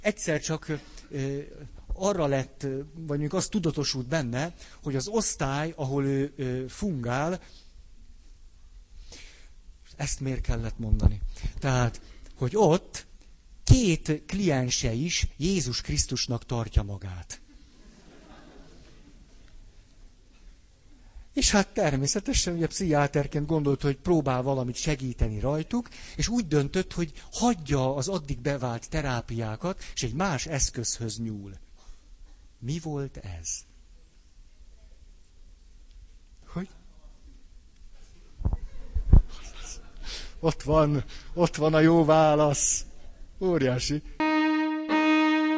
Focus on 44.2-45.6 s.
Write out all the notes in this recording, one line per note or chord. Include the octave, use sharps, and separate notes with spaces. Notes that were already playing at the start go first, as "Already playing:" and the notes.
Already playing: D#4
D#4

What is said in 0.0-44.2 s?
egyszer csak arra lett, vagy mondjuk azt tudatosult benne, hogy az osztály, ahol ő fungál, ezt miért kellett mondani? Tehát, hogy ott két kliense is Jézus Krisztusnak tartja magát. És hát természetesen ugye pszichiáterként gondolt, hogy próbál valamit segíteni rajtuk, és úgy döntött, hogy hagyja az addig bevált terápiákat, és egy más eszközhöz nyúl. Mi volt ez? Hogy? Ott van, ott van a jó válasz. Óriási.